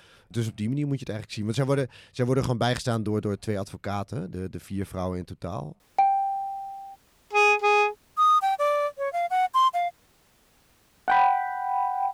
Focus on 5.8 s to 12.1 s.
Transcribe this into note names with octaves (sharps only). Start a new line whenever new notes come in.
G5
G#4
G#4
D#6
G5
D5
C#5
F5
F#5
C6
F5
F#5 G5 B5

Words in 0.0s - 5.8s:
Dus op die manier moet je het eigenlijk zien. Want zij worden, zij worden gewoon bijgestaan door, door twee advocaten, de, de vier vrouwen in totaal.